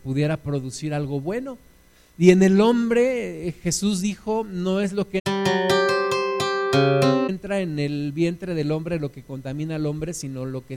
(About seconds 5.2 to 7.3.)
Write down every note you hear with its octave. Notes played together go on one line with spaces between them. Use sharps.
G3
F#3
G4
C5
C5
G4
C#3
C4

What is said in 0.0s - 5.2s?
pudiera producir algo bueno. Y en el hombre, eh, Jesús dijo, no es lo que